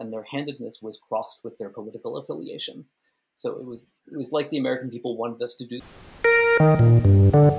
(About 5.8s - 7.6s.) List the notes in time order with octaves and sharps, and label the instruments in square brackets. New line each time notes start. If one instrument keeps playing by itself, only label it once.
[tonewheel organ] A#4
D#3
A#2
G2
D3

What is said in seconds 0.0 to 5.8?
and their handedness was crossed with their political affiliation. So it was it was like the American people wanted us to do